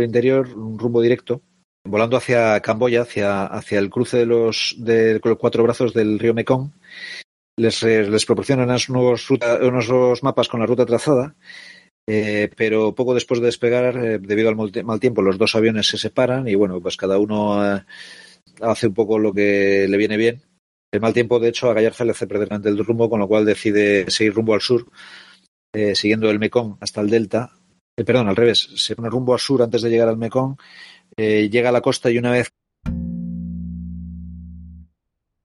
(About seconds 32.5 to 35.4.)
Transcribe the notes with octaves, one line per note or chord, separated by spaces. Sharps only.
D#2 F3